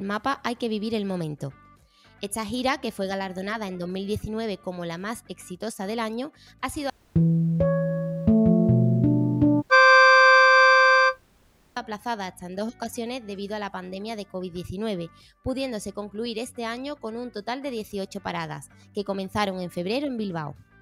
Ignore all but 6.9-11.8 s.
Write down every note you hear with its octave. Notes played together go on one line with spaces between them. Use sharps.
E3
C#5
A3
F3
B2
D4
D4
C5 D6